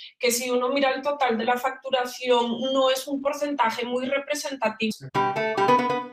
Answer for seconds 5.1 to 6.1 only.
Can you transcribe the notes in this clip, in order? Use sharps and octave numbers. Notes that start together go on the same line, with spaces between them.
B2 G3 G4
A3 A4
B2 G3 G4
B3 B4
B3 B4
B3 B4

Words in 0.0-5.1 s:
que si uno mira el total de la facturación no es un porcentaje muy representativo